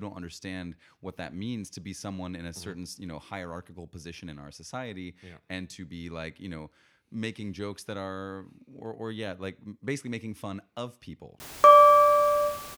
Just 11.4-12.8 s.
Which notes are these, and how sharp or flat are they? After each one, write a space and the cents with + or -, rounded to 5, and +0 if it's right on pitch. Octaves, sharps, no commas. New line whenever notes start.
D5 +0 D6 -20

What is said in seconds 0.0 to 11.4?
don't understand what that means to be someone in a mm-hmm. certain you know hierarchical position in our society, Yeah. and to be like you know making jokes that are or, or yeah like basically making fun of people